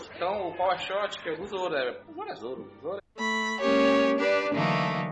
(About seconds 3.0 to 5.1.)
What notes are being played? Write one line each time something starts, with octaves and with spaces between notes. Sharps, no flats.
A3 B5
G#3 A#3 C#4 G4 C#5
D4 G4 B4 D5
D3 E3 F#3 A3 A#3 D#4